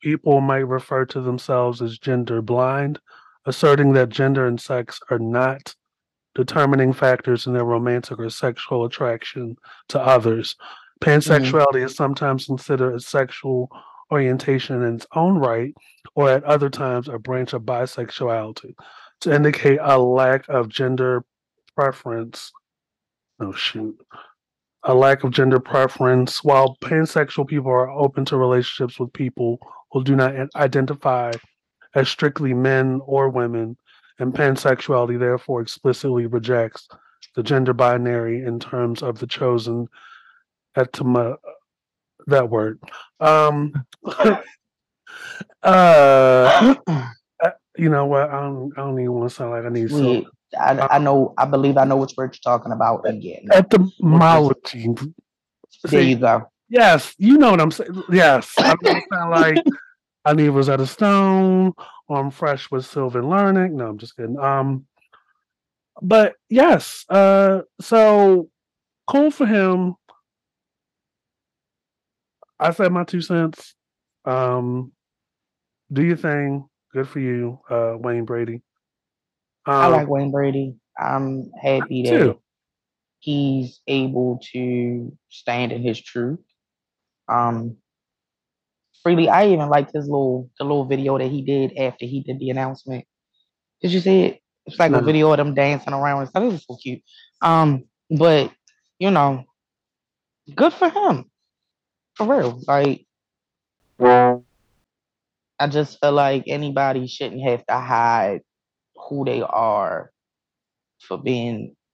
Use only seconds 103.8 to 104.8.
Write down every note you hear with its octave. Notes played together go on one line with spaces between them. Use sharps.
B2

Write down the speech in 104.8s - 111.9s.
I just feel like anybody shouldn't have to hide who they are for being